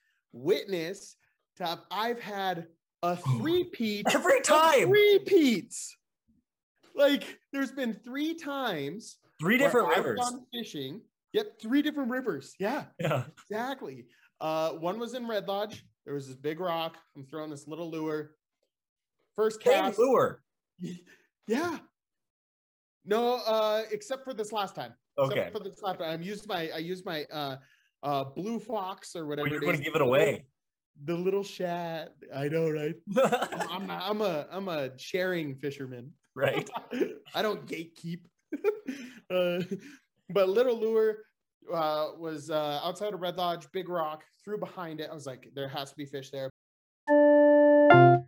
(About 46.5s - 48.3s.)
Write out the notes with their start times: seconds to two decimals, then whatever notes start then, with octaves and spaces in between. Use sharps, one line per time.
47.09 D4 D5
47.90 C3 F4 F5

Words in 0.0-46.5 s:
witness to have, I've had a three peat every time three peats. Like there's been three times three different rivers fishing. Yep, three different rivers. Yeah, yeah, exactly. Uh, one was in Red Lodge. There was this big rock. I'm throwing this little lure. First Same cast. lure. Yeah. No, uh, except for this last time. Except Okay. For this last time, I used my I used my uh uh blue fox or whatever. Well, you're going to give it away. The little shad. I know, right? I'm a, I'm a I'm a sharing fisherman. right. I don't gatekeep. uh, but little lure uh, was uh, outside of Red Lodge, big rock, threw behind it. I was like, there has to be fish there.